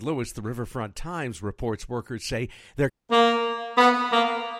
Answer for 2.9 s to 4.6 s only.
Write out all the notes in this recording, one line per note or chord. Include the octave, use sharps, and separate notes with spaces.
A#3
B3
A#3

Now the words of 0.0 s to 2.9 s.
Louis, the Riverfront Times reports workers say they're